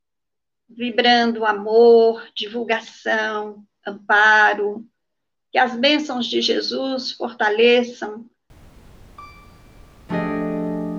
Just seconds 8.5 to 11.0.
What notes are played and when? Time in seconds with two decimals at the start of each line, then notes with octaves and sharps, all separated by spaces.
9.18 D6
10.09 F3 A3 D4 G4 G#4 D#5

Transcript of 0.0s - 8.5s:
vibrando amor, divulgação, amparo, que as bênçãos de Jesus fortaleçam